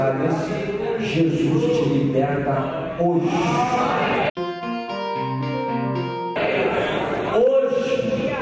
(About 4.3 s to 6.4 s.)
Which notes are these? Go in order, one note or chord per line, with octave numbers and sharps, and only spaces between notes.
F3 F4
A#3 F4
G3 A#4
C3
D4 A#4
C4
C3 A#3
G3
F3 A#4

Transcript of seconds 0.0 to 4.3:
áreas, Jesus te liberta hoje.